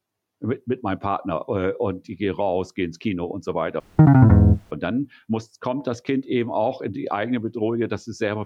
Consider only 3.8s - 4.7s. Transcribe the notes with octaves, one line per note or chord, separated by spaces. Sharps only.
D#3
C#3
C3
A2
E2 G#2